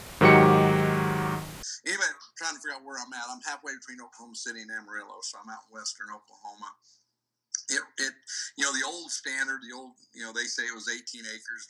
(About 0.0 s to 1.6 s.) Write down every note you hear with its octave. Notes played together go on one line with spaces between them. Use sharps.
G#2 D#3 F#3 F#4 G4 C#7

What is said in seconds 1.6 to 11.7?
Anybody trying to figure out where I'm at? I'm halfway between Oklahoma City and Amarillo, so I'm out in western Oklahoma. It, it, you know, the old standard, the old, you know, they say it was 18 acres